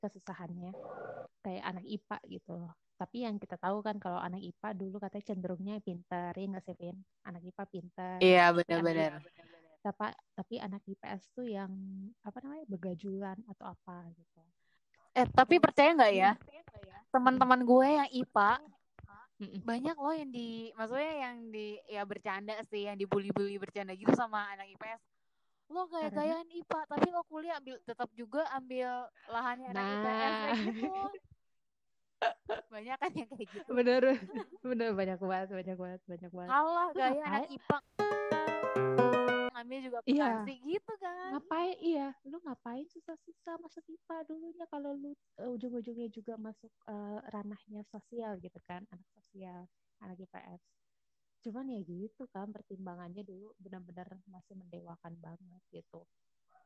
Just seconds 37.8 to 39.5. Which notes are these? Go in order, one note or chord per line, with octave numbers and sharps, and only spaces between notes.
G#4
D5
D#4
E5
C5
C3
B3
D#5
F#5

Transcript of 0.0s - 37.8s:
kesusahannya. Kayak anak IPA gitu loh. Tapi yang kita tahu kan kalau anak IPA dulu katanya cenderungnya pinter ya nggak sih Vin? Anak IPA pinter. Iya benar-benar tapi tapi anak IPS tuh yang apa namanya begajulan atau apa gitu. Eh tapi percaya nggak ya? teman-teman gue yang IPA banyak loh yang di maksudnya yang di ya bercanda sih yang dibully-bully bercanda gitu sama anak IPS lo kayak gayaan IPA tapi lo kuliah ambil tetap juga ambil lahannya anak Nah. IPS gitu banyak kan yang kayak gitu. Bener bener. Banyak banget banyak banget banyak banget. Kalah gaya anak ngapain? IPA